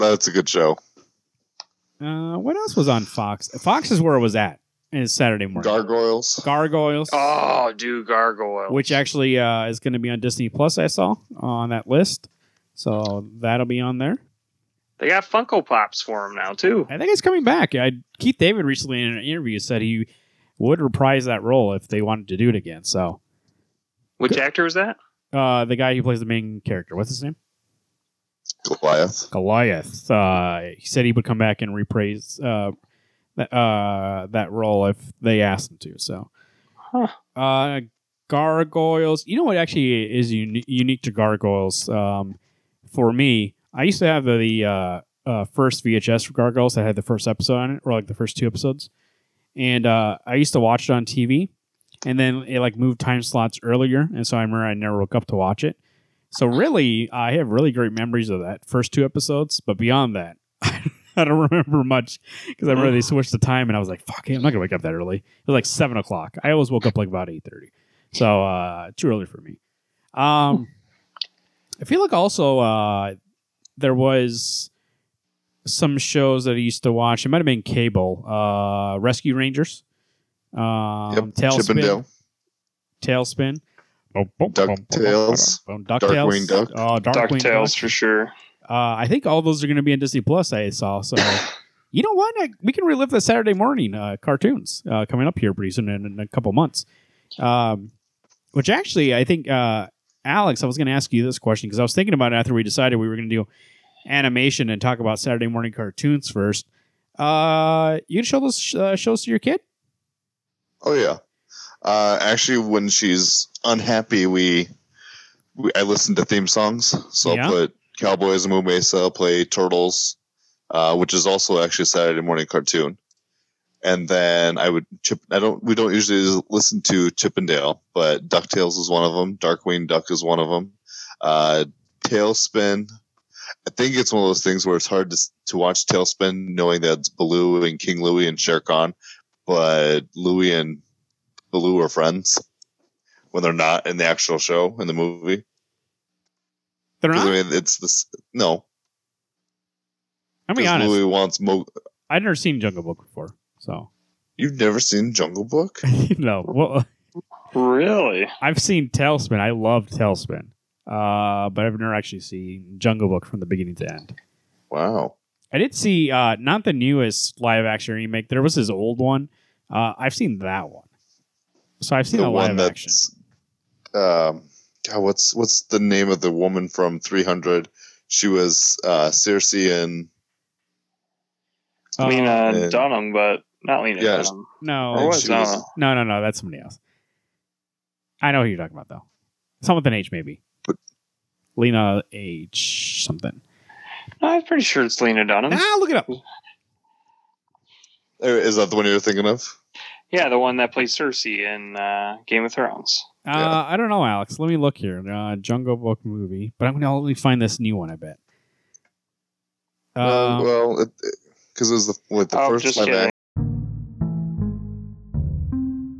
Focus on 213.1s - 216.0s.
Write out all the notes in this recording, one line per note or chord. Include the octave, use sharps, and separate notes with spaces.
A1 D3 A#3
E3 A3
G#1 G#3
F1 D2
C4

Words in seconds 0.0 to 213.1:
That's a good show. uh, what else was on Fox? Fox is where it was at. And it's Saturday morning. Gargoyles. Gargoyles. Oh, dude, gargoyles. which actually uh, is going to be on Disney Plus. I saw on that list, so that'll be on there. They got Funko Pops for him now too. I think it's coming back. I, Keith David recently in an interview said he would reprise that role if they wanted to do it again. So Which actor is that? uh, the guy who plays the main character, what's his name? Goliath. Goliath. Uh, he said he would come back and reprise uh, that uh, that role if they asked him to. So, Huh. uh, gargoyles. You know what actually is uni- unique to gargoyles? Um, for me, I used to have the, the uh, uh, first VHS for gargoyles that had the first episode on it, or like the first two episodes, and uh, I used to watch it on TV. And then it like moved time slots earlier, and so I remember I never woke up to watch it. So really, I have really great memories of that first two episodes, but beyond that, I don't remember much because I remember they switched the time, and I was like, "Fuck, I'm not gonna wake up that early." It was like seven o'clock. I always woke up like about eight thirty, so uh, too early for me. Um, I feel like also uh, there was some shows that I used to watch. It might have been cable. Uh, Rescue Rangers. Um, Yep. TaleSpin. Chippendale. TaleSpin. DuckTales. DuckTales. Darkwing Duck. Oh, Darkwing Duck. DuckTales for sure. Uh, I think all those are going to be on Disney Plus. I saw. So, you know what? I, we can relive the Saturday morning uh, cartoons uh, coming up here pretty soon in, in a couple months. Um, which actually, I think, uh, Alex, I was going to ask you this question because I was thinking about it after we decided we were going to do animation and talk about Saturday morning cartoons first. Uh, you can show those sh- uh, shows to your kid. Oh yeah. Uh, actually, when she's unhappy, we, we I listen to theme songs. So Yeah. I'll put Cowboys and Moo Mesa. Play Turtles, uh, which is also actually a Saturday morning cartoon. And then I would chip. I don't. We don't usually listen to Chip 'n Dale, but Ducktales is one of them. Darkwing Duck is one of them. Uh, TaleSpin. I think it's one of those things where it's hard to to watch TaleSpin knowing that it's Baloo and King Louie and Shere Khan, but Louie and Baloo are friends when they're not in the actual show in the movie. They're not. I mean, it's this. No, I'll be honest. Louie wants Mo. I've never seen Jungle Book before, so You've never seen Jungle Book? no. Well, Really? I've seen TaleSpin. I loved TaleSpin, uh, but I've never actually seen Jungle Book from the beginning to end. Wow. I did see uh, not the newest live action remake. There was his old one. Uh, I've seen that one. So I've seen the a one live action. that's um God, what's what's the name of the woman from 300 she was uh Circe and Uh, Lena Uh, Dunham, but not Lena Yeah. Dunham. no, Or was she was- no, no, no. That's somebody else. I know who you're talking about though. Someone with an H, maybe. But- Lena H something. I'm pretty sure it's Lena Dunham. Ah, look it up. uh, is that the one you're thinking of Yeah, the one that plays Cersei in uh, Game of Thrones. Uh, Yeah. I don't know, Alex. Let me look here. Uh, Jungle Book movie, but I'm gonna only find this new one. I bet. Uh, Uh, well, because it, was the with the Oh, first live kidding.